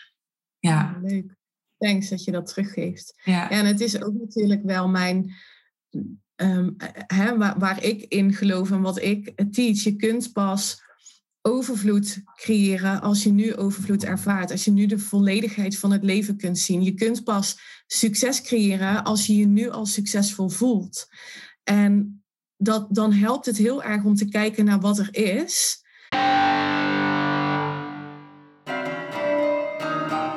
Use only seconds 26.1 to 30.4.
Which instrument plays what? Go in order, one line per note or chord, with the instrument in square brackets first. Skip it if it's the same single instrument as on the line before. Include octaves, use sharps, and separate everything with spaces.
[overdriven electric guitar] D3 G4
[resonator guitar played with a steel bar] G3 C4 C#4 F#4 E5 F5
E3 C#4
A2 G3 A#3 C#4 D4 E4
C5 D#5
D#3 F#3 A#3 C#4 D#4 G#5
A#2 F#3 D#4 D#5 G5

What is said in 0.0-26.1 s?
Ja. Leuk. Thanks dat je dat teruggeeft. Ja. En het is ook natuurlijk wel mijn... Um, hè, waar, waar ik in geloof en wat ik teach. Je kunt pas overvloed creëren als je nu overvloed ervaart. Als je nu de volledigheid van het leven kunt zien. Je kunt pas succes creëren als je je nu al succesvol voelt. En dat, dan helpt het heel erg om te kijken naar wat er is.